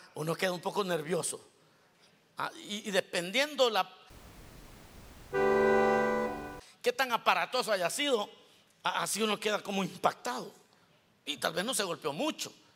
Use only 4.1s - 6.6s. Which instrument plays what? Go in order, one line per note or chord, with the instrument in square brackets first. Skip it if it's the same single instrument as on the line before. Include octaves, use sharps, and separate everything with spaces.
[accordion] D2 D3 B4 [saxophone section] G4